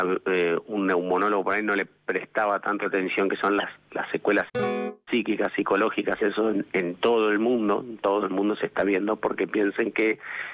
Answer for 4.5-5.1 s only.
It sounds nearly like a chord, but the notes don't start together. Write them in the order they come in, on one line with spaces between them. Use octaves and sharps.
B3 G#3 F#4